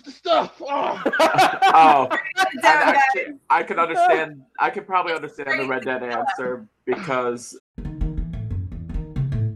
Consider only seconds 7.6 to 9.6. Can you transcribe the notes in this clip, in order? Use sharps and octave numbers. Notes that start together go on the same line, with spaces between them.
E3
D#3
D#3
E3
A2
F#2
E2
E3
D#3
C3
A2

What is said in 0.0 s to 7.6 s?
the stuff. Oh. oh, Down, I, guys. actually, I can understand. I can probably understand the Red Dead answer because